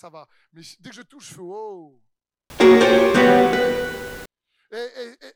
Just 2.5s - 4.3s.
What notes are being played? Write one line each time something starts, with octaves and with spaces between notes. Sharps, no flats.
A#3 F#4 G#4 A#4 C#5
F4 G4 C5 C#5
E3 G3 B3 F#4 B4 C#5
B4